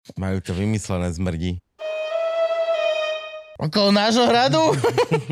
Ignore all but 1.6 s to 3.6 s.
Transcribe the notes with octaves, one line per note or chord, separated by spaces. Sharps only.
D#5
E5
D#5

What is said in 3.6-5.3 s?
Okolo nášho hradu?